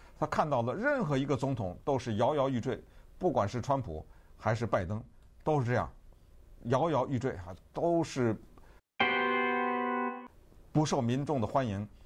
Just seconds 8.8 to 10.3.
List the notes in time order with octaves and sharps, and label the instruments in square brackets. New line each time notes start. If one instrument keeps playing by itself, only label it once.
[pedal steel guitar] B3 F#4 G4 C5 G5